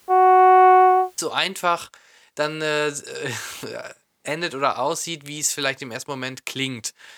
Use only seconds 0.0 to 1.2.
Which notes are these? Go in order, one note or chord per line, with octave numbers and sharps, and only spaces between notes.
F#4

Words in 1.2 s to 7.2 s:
so einfach dann äh, endet oder aussieht, wie es vielleicht im ersten Moment klingt.